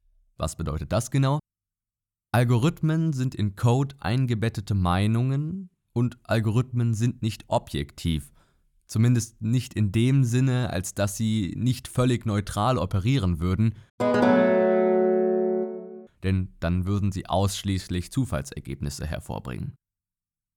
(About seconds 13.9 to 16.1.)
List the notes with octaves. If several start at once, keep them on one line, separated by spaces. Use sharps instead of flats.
G#3 B3
G#3
F#3 A3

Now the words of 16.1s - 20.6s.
denn dann würden sie ausschließlich Zufallsergebnisse hervorbringen.